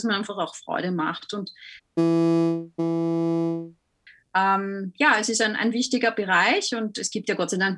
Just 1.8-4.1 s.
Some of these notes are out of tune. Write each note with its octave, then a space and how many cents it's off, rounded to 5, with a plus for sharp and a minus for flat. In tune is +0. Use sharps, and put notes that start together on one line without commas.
E3 +15
E3 +15